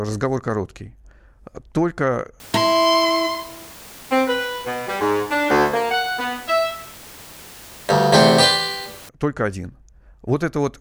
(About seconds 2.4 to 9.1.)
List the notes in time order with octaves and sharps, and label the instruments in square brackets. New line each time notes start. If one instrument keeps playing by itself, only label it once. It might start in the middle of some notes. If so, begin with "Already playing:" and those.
[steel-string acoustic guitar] E4 [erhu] C6
[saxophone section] C4
B4
B2
G3
G#2
D4
D2
A#3
F#5
B3
E5
[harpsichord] D2 G2
E2 C3 A3 C5 G5
G4 B4 D5 B5 C6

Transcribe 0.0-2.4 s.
разговор короткий. Только,